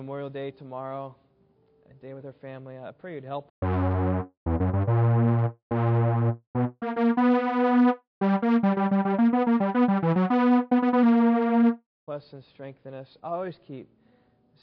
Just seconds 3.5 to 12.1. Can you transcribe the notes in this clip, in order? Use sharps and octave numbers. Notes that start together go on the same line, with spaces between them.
F#2
E2
F#2
G2
A#2
A#2
B2
A#3
A#3
B3
G3
A#3
G3
G3
G3
G3
A#3
B3
A#3
G3
B3
G3
E3
F#3
B3
B3
B3
B3
A#3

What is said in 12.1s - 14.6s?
us and strengthen us. Always keep the